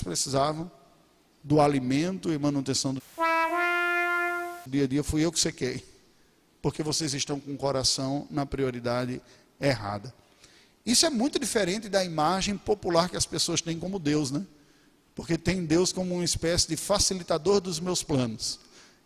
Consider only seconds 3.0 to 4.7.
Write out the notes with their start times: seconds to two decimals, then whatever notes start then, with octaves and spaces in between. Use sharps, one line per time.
3.19 E4
3.50 F4